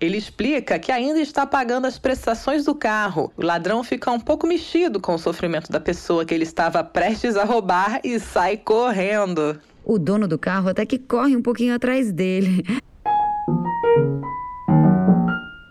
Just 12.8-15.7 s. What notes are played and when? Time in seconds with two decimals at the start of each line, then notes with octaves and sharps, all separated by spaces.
13.06 G#5
13.20 G#5
13.48 F3
13.65 A#5
13.83 A#4
13.96 C#3
14.23 B5
14.68 D#2
14.83 F#2
15.07 A#1
15.28 F6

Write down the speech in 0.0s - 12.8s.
Ele explica que ainda está pagando as prestações do carro. O ladrão fica um pouco mexido com o sofrimento da pessoa que ele estava prestes a roubar e sai correndo. O dono do carro até que corre um pouquinho atrás dele.